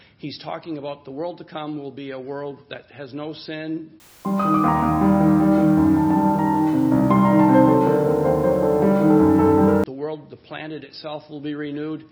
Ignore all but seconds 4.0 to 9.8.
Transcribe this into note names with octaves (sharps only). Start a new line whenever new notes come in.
G3 C6
D#6
D#3
D6
D#2 A#5
D#2
G3
D#3
G3
D#3
F#2
F#2 A5
A5
G3
D#3 A#5
D#3
C3
C2
G3 C6
A#5
D#3
A5
C3
C5
F#3 A4
D3 A#4
D#2 A#4
D#2 C5
F#3 C5
D3 A4
G3 G4
D#3
A4
F#2
F#2 A4
G3
A#4